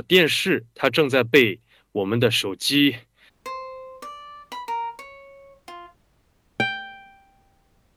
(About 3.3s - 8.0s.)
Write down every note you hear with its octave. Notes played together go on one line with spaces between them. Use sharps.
C5
D5
B5
A#4
C#5
F4
G5